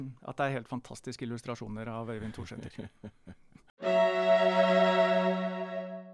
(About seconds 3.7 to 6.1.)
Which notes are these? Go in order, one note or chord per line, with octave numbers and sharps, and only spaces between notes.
F#3 C#5 E5 A#5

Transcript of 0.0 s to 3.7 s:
at det er helt fantastiske illustrasjoner av Øyvind Thorsæter.